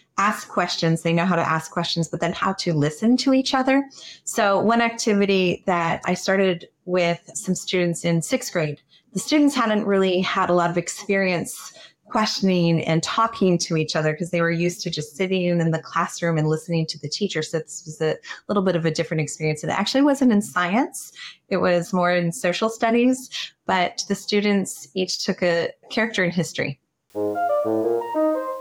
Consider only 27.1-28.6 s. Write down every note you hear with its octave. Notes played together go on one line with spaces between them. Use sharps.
G#2
F5
D5
A2
A#2
A#5
D#4
C5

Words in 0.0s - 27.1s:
ask questions. They know how to ask questions, but then how to listen to each other. So one activity that I started with some students in sixth grade, the students hadn't really had a lot of experience questioning and talking to each other because they were used to just sitting in the classroom and listening to the teacher. So this was a little bit of a different experience. It actually wasn't in science. It was more in social studies, but the students each took a character in history